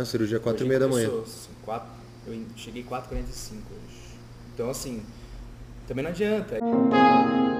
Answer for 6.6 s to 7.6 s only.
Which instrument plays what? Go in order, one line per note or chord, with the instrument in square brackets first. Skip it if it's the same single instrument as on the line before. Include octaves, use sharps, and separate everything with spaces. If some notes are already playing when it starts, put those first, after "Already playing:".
Already playing: [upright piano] A#3
C4
[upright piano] C4 [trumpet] G#4
[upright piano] A#3
C4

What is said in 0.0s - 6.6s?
Cirurgia 4 e meia da manhã. Assim, 4, eu cheguei 4h45 hoje. Então assim, também não adianta.